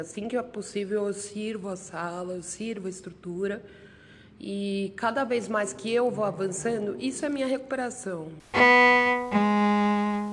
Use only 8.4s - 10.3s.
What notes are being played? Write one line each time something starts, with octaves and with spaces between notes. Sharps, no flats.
B3
G#3